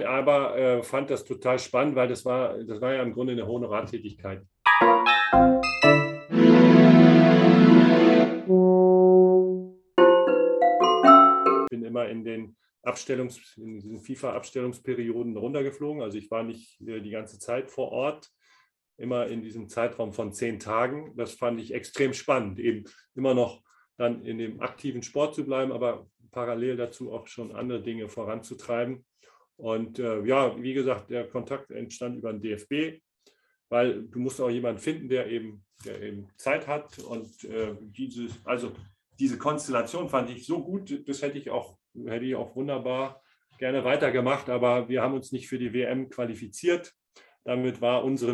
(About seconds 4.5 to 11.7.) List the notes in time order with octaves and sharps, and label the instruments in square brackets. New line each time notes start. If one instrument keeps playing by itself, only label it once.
[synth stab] G#5 A#5 B5 D6 D#6
A#3 F4 B4 C#5 A#5
G#5 E6 G6 A6 A#6
A1 C4 F4
D#6 C7 E7
D3 E4 D5 B5 E6 B6
[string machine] E3 F#3 A3 B3 E4 F4
[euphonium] F#3
[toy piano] E4 F4 G4 C5 A5
D#4 B4
F5
F#4 A4 C6
C#4 E5 G5 C6 E6
G4 A4 A#4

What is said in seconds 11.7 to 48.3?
bin immer in den Abstellungs, in diesen FIFA-Abstellungsperioden runtergeflogen. Also ich war nicht äh, die ganze Zeit vor Ort, immer in diesem Zeitraum von zehn Tagen. Das fand ich extrem spannend, eben immer noch dann in dem aktiven Sport zu bleiben, aber parallel dazu auch schon andere Dinge voranzutreiben. Und äh, ja, wie gesagt, der Kontakt entstand über den DFB, weil du musst auch jemanden finden, der eben, der eben Zeit hat. Und äh, diese, also diese Konstellation fand ich so gut, das hätte ich auch, hätte ich auch wunderbar gerne weitergemacht, aber wir haben uns nicht für die WM qualifiziert. Damit war unsere